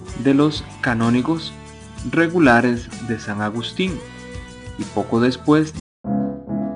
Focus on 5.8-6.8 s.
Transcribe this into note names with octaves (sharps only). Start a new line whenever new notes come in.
C#2 C#3 E3 B3
C#2 C#3 E3 B3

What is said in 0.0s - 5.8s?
de los canónigos regulares de San Agustín y poco después